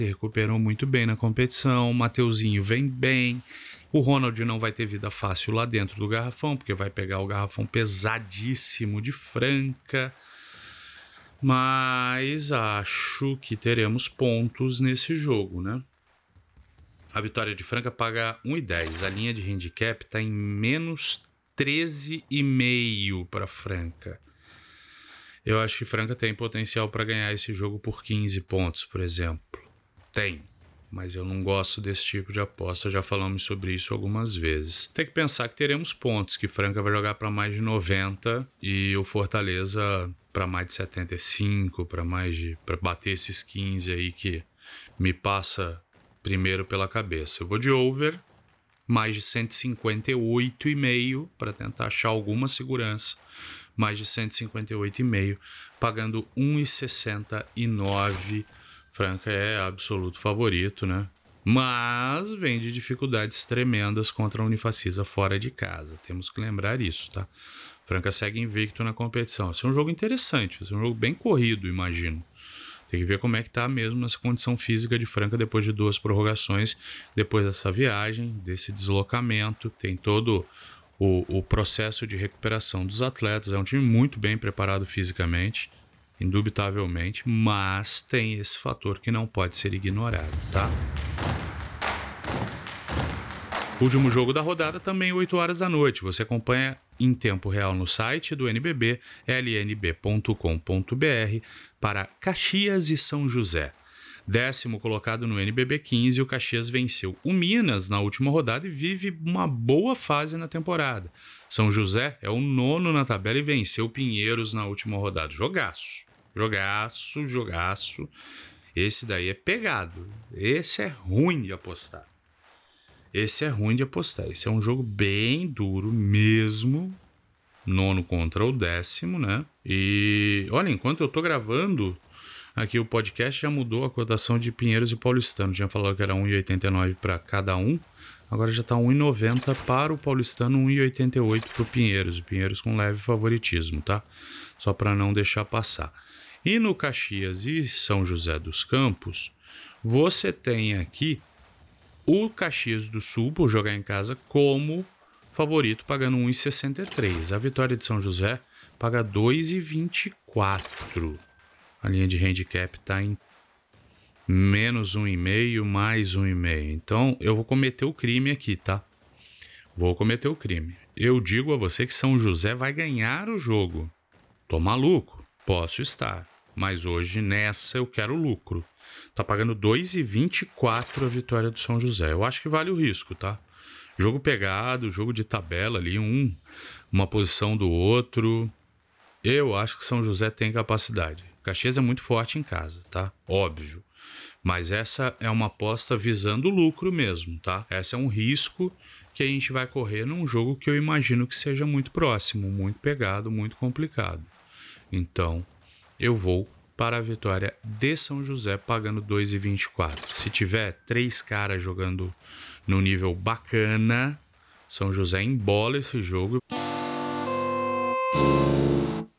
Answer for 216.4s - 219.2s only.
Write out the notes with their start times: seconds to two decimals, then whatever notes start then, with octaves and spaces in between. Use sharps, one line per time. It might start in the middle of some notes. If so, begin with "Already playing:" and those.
216.52 B3 D4 F4
217.26 C5
218.14 C#2 E3 A3 D4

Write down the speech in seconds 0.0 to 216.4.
recuperou muito bem na competição. O Mateuzinho vem bem. O Ronald não vai ter vida fácil lá dentro do garrafão, porque vai pegar o garrafão pesadíssimo de Franca mas acho que teremos pontos nesse jogo, né? A vitória de Franca paga 1,10. A linha de handicap está em menos 13,5 para Franca. Eu acho que Franca tem potencial para ganhar esse jogo por 15 pontos, por exemplo. Tem mas eu não gosto desse tipo de aposta, já falamos sobre isso algumas vezes. Tem que pensar que teremos pontos, que Franca vai jogar para mais de 90 e o Fortaleza para mais de 75, para mais de para bater esses 15 aí que me passa primeiro pela cabeça. Eu vou de over mais de 158,5 para tentar achar alguma segurança. Mais de 158,5, pagando 1,69 Franca é absoluto favorito, né? Mas vem de dificuldades tremendas contra a Unifacisa fora de casa. Temos que lembrar isso, tá? Franca segue invicto na competição. Esse é um jogo interessante, esse é um jogo bem corrido, imagino. Tem que ver como é que tá mesmo nessa condição física de Franca depois de duas prorrogações, depois dessa viagem, desse deslocamento. Tem todo o, o processo de recuperação dos atletas. É um time muito bem preparado fisicamente indubitavelmente, mas tem esse fator que não pode ser ignorado, tá? Último jogo da rodada também 8 horas da noite. Você acompanha em tempo real no site do NBB, lnb.com.br, para Caxias e São José. Décimo colocado no NBB 15, o Caxias venceu o Minas na última rodada e vive uma boa fase na temporada. São José é o nono na tabela e venceu o Pinheiros na última rodada. Jogaço. Jogaço, jogaço. Esse daí é pegado. Esse é ruim de apostar. Esse é ruim de apostar. Esse é um jogo bem duro mesmo. Nono contra o décimo, né? E olha, enquanto eu tô gravando aqui o podcast, já mudou a cotação de Pinheiros e Paulistano. Tinha falado que era 1,89 para cada um. Agora já tá 1,90 para o Paulistano, 1,88 para o Pinheiros. O Pinheiros com leve favoritismo, tá? Só para não deixar passar. E no Caxias e São José dos Campos, você tem aqui o Caxias do Sul, por jogar em casa, como favorito, pagando 1,63. A vitória de São José paga 2,24. A linha de handicap está em menos 1,5, mais 1,5. Então eu vou cometer o crime aqui, tá? Vou cometer o crime. Eu digo a você que São José vai ganhar o jogo. Tô maluco? Posso estar. Mas hoje nessa eu quero lucro. Tá pagando 2,24 a vitória do São José. Eu acho que vale o risco, tá? Jogo pegado, jogo de tabela ali, um, uma posição do outro. Eu acho que São José tem capacidade. Caxias é muito forte em casa, tá? Óbvio. Mas essa é uma aposta visando lucro mesmo, tá? Essa é um risco que a gente vai correr num jogo que eu imagino que seja muito próximo, muito pegado, muito complicado. Então, eu vou para a vitória de São José pagando 2,24. Se tiver três caras jogando no nível bacana, São José embola esse jogo e